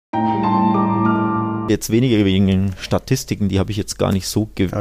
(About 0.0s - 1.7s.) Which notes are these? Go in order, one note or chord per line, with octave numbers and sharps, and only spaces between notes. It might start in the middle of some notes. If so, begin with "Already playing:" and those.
A2 G5 A#5
G3
A5 C6
A2
G3 A#5 D6
A2
D6 F6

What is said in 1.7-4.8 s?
Jetzt weniger wegen den Statistiken, die habe ich jetzt gar nicht so ja, ja.